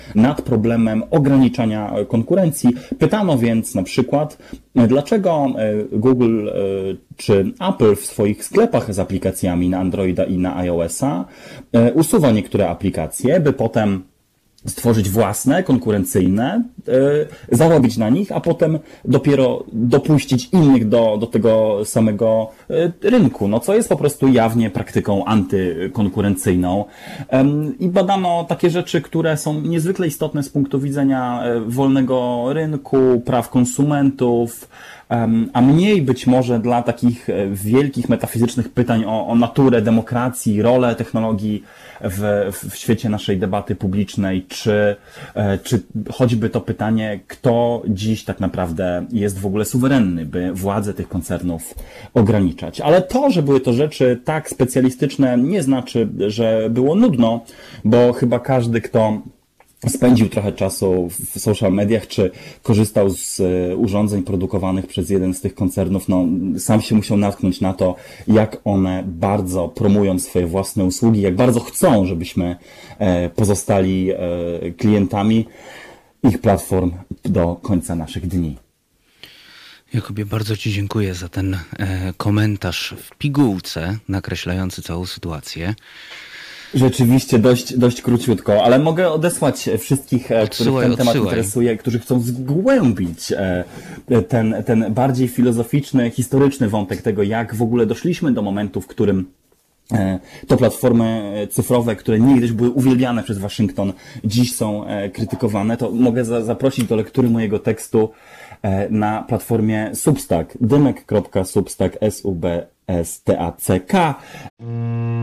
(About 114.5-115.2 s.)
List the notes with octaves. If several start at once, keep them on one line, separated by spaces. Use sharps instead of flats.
A#2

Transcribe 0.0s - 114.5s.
nad problemem ograniczania konkurencji. Pytano więc na przykład, dlaczego e, Google e, czy Apple w swoich sklepach z aplikacjami na Androida i na iOS-a e, usuwa niektóre aplikacje, by potem stworzyć własne, konkurencyjne, e, zarobić na nich, a potem dopiero dopuścić innych do, do tego samego e, rynku, no co jest po prostu jawnie praktyką antykonkurencyjną. I badano takie rzeczy, które są niezwykle istotne z punktu widzenia wolnego rynku, praw konsumentów, a mniej być może dla takich e, wielkich metafizycznych pytań o, o naturę demokracji, rolę technologii w, w świecie naszej debaty publicznej, czy, e, czy choćby to pytanie, kto dziś tak naprawdę jest w ogóle suwerenny, by władzę tych koncernów ograniczać. Ale to, że były to rzeczy tak specjalistyczne, nie znaczy, że było nudno, bo chyba każdy, kto spędził trochę czasu w social mediach, czy korzystał z e, urządzeń produkowanych przez jeden z tych koncernów, no, sam się musiał natknąć na to, jak one bardzo promują swoje własne usługi, jak bardzo chcą, żebyśmy e, pozostali e, klientami ich platform do końca naszych dni. Jakubie, bardzo Ci dziękuję za ten komentarz w pigułce nakreślający całą sytuację. Rzeczywiście dość, dość króciutko, ale mogę odesłać wszystkich, e, których ten temat odsyłaj. interesuje, którzy chcą zgłębić e, ten, ten bardziej filozoficzny, historyczny wątek tego, jak w ogóle doszliśmy do momentu, w którym E, to platformy cyfrowe, które niegdyś były uwielbiane przez Waszyngton, dziś są e, krytykowane, to mogę za zaprosić do lektury mojego tekstu e, na platformie Substack, dymek.substack, S-U-B-S-T-A-C-K,